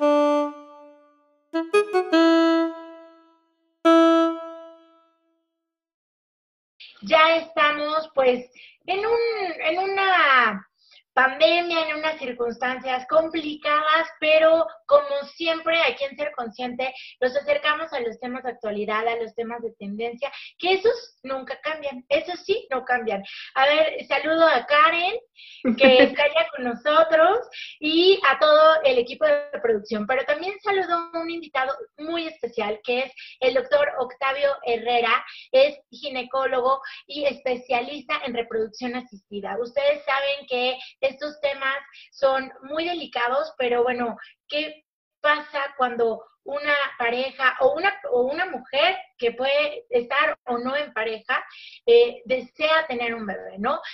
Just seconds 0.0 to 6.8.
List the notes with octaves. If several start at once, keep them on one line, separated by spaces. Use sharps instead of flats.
D4
E4
G#4
F#4
E4
E4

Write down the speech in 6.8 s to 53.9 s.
ya estamos pues en, un, en una pandemia, en unas circunstancias complicadas, pero como siempre aquí en Ser Consciente, los acercamos a los temas de actualidad, a los temas de tendencia, que esos nunca cambian, esos sí no cambian. A ver, saludo a Karen, que está ya con nosotros, y a todo el equipo de producción, pero también saludo a un invitado muy especial, que es el doctor Octavio Herrera, es ginecólogo y especialista en reproducción asistida. Ustedes saben que estos temas son muy delicados, pero bueno, ¿qué pasa cuando una pareja o una, o una mujer que puede estar o no en pareja eh, desea tener un bebé, ¿no?